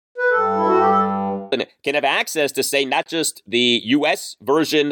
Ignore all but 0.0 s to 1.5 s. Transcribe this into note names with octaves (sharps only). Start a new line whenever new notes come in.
B4
G2 A4
E4
G2 F#4
G4
A4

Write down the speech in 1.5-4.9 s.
and can have access to, say, not just the US version